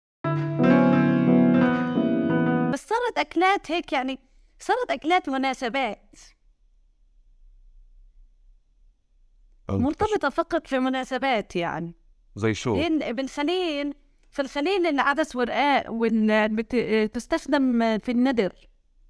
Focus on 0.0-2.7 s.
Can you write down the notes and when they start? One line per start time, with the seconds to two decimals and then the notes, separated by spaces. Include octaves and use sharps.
0.24 D3 E4
0.59 F#3 B3 C4 E4
0.70 C#4
0.93 D3 C4
1.27 F#3 B3 E4
1.54 C4
1.61 E3 B3
1.96 G3 A#3 C#4 E4
2.29 E3 B3
2.46 B3